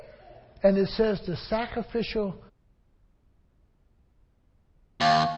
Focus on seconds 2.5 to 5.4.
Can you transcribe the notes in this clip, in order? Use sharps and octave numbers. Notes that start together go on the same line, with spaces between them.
D#2 F5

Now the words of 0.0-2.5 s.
And it says the sacrificial